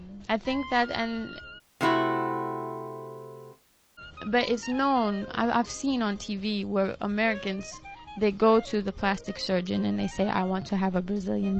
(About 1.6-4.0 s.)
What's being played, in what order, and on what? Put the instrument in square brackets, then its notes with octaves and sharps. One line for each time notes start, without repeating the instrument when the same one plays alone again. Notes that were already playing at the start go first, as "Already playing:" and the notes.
[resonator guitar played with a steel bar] C3 A3 E4 F#4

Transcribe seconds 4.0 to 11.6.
but it's known. I, I've seen on TV where Americans they go to the plastic surgeon and they say I want to have a Brazilian